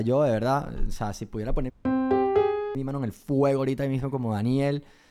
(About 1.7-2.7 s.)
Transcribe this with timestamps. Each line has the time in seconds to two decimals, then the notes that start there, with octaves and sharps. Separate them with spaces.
1.85 C4
2.11 G4
2.36 G#4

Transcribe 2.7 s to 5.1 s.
mi mano en el fuego ahorita mismo como Daniel,